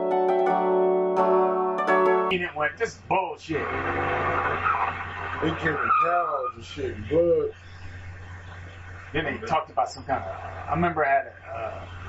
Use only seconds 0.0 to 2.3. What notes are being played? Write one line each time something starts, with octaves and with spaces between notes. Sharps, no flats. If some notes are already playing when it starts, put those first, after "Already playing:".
Already playing: F#3 A3 D4 E5
F#5 A5
E5 G5
E5
F#3 A3 D4 D5 F#5
F#3 A3 D4
D5
F#3 A3 D4 C#5 E5
A4 C#5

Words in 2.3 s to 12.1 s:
You seen it went, this is bullshit. They killing cows and shit, and blood. Then they talked about some kind of, I remember I had a, uh,